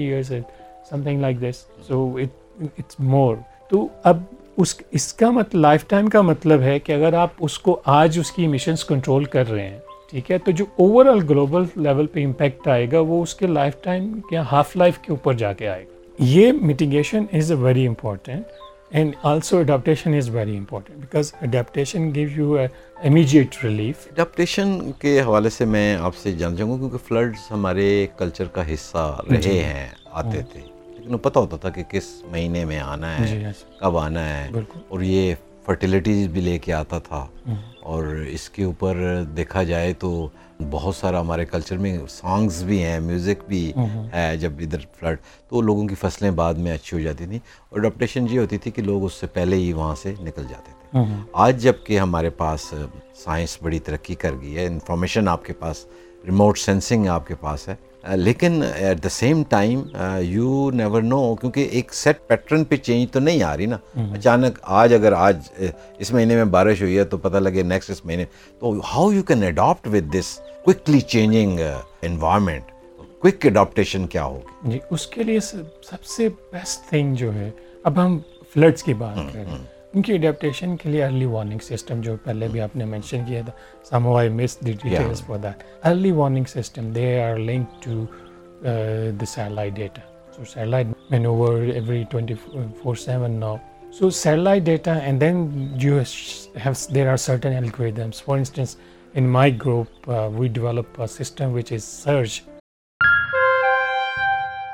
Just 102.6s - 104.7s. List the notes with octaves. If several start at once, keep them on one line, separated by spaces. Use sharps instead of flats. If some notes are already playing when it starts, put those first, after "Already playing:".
F6 G#6
C5
G5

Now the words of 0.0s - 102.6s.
ایئرس ہے something like this. So it's more. تو اب اس اس کا مت لائف ٹائم کا مطلب ہے کہ اگر آپ اس کو آج اس کی ایمیشنس کنٹرول کر رہے ہیں ٹھیک ہے؟ تو جو اوور آل گلوبل لیول پہ امپیکٹ آئے گا وہ اس کے لائف ٹائم یا ہاف لائف کے اوپر جا کے آئے گا۔ یہ mitigation is a very important and also adaptation is very important because adaptation give you a immediate relief adaptation کے حوالے سے میں آپ سے جان چاہوں گا کیونکہ فلڈس ہمارے کلچر کا حصہ رہے جی۔ ہیں آتے تھے۔ لیکن پتہ ہوتا تھا کہ کس مہینے میں آنا ہے جی، کب آنا ہے۔ اور یہ فرٹیلیٹیز بھی لے کے آتا تھا۔ اور اس کے اوپر دیکھا جائے تو بہت سارا ہمارے کلچر میں سانگز بھی ہیں میوزک بھی ہے جب ادھر فلڈ تو لوگوں کی فصلیں بعد میں اچھی ہو جاتی تھیں۔ اور اڈاپٹیشن یہ ہوتی تھی کہ لوگ اس سے پہلے ہی وہاں سے نکل جاتے تھے۔ آج جبکہ ہمارے پاس سائنس بڑی ترقی کر گئی ہے انفارمیشن آپ کے پاس ریموٹ سینسنگ آپ کے پاس ہے۔ لیکن at the same time you never know کیونکہ ایک سیٹ پیٹرن پہ چینج تو نہیں آ رہی نا۔ اچانک آج اگر آج اس مہینے میں بارش ہوئی ہے تو پتہ لگے نیکسٹ اس مہینے۔ تو how you can adapt with this quickly changing environment quick adaptation کیا ہوگی جی اس کے لیے سب سے بیسٹ تھنگ جو ہے اب ہم فلڈس کی بات کر رہے ہیں ان کی اڈیپٹیشن کے لیے ارلی وارننگ سسٹم جو پہلے بھی آپ نے مینشن کیا تھا some why miss the details for that early warning system they are link to the satellite data so satellite mean over every twenty four seven now so satellite data and then you have there are certain algorithms for instance in my group we develop system which is search